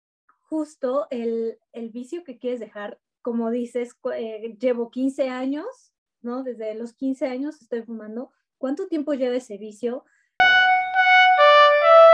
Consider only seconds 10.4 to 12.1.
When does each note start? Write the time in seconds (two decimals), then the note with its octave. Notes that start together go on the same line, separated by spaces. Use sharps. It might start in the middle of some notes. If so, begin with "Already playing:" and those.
Already playing: F#5
10.95 F#5
11.39 D5
11.83 E5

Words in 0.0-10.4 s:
justo el, vicio que quieres dejar. Como dices, eh, llevo 15 años, ¿no? Desde los 15 años estoy fumando. ¿Cuánto tiempo lleva ese vicio?